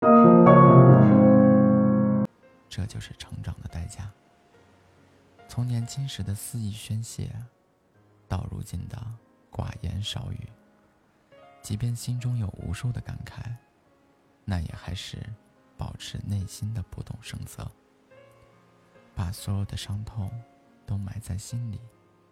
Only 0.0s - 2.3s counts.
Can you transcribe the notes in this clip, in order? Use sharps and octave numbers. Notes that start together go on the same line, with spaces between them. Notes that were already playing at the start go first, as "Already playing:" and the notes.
A#3 D#5 D#6
F3
C#2 C#5 C#6
C3
G#2
C4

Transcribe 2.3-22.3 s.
这就是成长的代价。从年轻时的肆意宣泄，到如今的寡言少语，即便心中有无数的感慨，那也还是。保持内心的不动声色，把所有的伤痛都埋在心里，